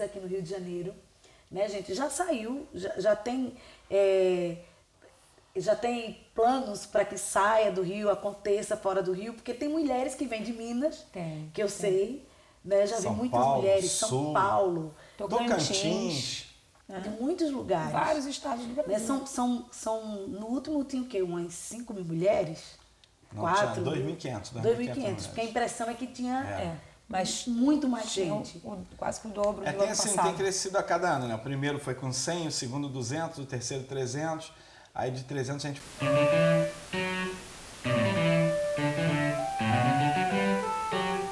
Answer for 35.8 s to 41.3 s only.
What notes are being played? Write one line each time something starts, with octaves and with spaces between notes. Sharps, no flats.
C#3 D5
D3
E3
F#3
B2 D5
A2
G3
E3 D5
D3 D5
E3
D3 E5
G5
A2
B2 F#5
C#3
D3
F#3
G3 B4
A4
F#3 G4